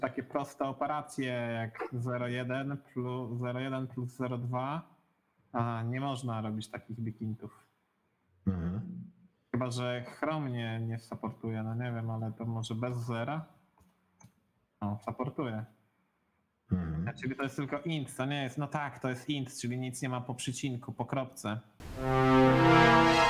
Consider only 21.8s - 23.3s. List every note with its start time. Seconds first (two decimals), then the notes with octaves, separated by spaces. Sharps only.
21.95 C3
22.42 E3 A#3
22.96 E5 G#5 A#5 C6